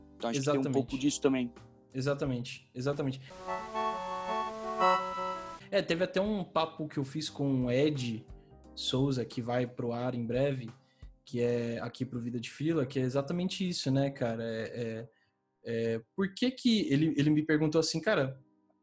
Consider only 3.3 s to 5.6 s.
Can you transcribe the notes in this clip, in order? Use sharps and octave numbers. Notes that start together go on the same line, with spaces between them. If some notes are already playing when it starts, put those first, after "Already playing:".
Already playing: F#3
F#4
E5 A5
A3
F#4 A5 C#6
F#3
F#4
A3
A3
F#4
F#3 B5 E6
F#3
F#3
E4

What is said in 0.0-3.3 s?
Então, acho Exatamente. que tem um pouco disso também. Exatamente, exatamente.